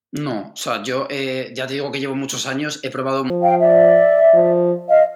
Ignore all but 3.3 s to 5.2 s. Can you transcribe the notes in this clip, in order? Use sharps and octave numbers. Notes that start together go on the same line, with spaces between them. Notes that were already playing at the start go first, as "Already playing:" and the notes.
Already playing: F3
F5 G5
D5 E5
F3
D#5 F5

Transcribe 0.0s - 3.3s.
No, o sea, yo eh, ya te digo que llevo muchos años, he probado un